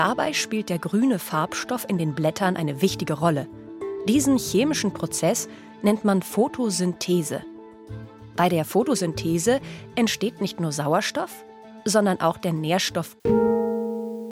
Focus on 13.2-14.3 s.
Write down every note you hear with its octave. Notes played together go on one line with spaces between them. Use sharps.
A3 G#4 A#4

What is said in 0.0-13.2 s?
dabei spielt der grüne Farbstoff in den Blättern eine wichtige Rolle. Diesen chemischen Prozess nennt man Photosynthese. Bei der Photosynthese entsteht nicht nur Sauerstoff, sondern auch der Nährstoff